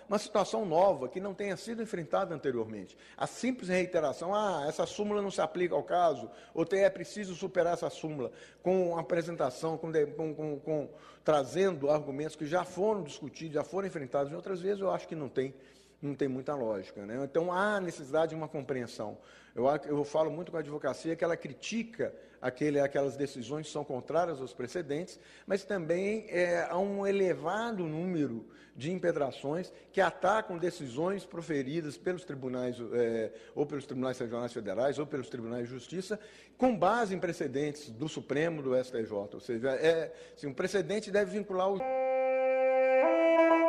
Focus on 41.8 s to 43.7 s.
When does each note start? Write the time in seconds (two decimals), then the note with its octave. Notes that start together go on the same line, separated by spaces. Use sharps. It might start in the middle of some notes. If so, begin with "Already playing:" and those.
Already playing: C4
43.03 E4
43.38 E4
43.50 E4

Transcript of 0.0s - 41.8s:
uma situação nova que não tenha sido enfrentada anteriormente. A simples reiteração ah, essa súmula não se aplica ao caso, ou é preciso superar essa súmula com apresentação, com, com, com, com trazendo argumentos que já foram discutidos, já foram enfrentados em outras vezes, eu acho que não tem não tem muita lógica. Né? Então, há necessidade de uma compreensão. Eu, eu falo muito com a advocacia que ela critica aquele, aquelas decisões que são contrárias aos precedentes, mas também é, há um elevado número de impetrações que atacam decisões proferidas pelos tribunais, é, ou pelos tribunais regionais federais, ou pelos tribunais de justiça, com base em precedentes do Supremo, do STJ. Ou seja, é, assim, um precedente deve vincular o